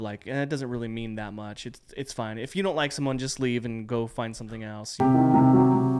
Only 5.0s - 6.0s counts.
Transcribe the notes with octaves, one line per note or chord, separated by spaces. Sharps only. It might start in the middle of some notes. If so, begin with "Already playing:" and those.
Already playing: C3 G4
D#3
C3
F#3
C3